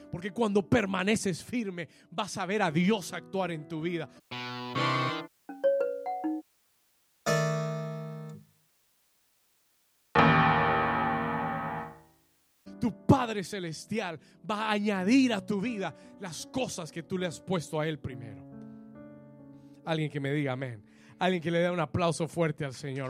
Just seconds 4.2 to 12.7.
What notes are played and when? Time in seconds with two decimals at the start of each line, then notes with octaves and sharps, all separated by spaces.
4.32 B2
4.75 C3 D#3 E3 D4 C6 C#6
5.49 C#4
5.64 C#5
5.81 B4
6.06 F#5
6.24 D#4
7.27 D#3 A3 D5
10.15 A1 D#2